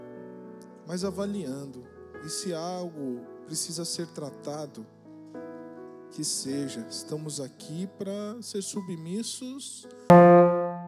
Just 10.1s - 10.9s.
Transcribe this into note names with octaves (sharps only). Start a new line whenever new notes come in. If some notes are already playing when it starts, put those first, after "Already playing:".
Already playing: F3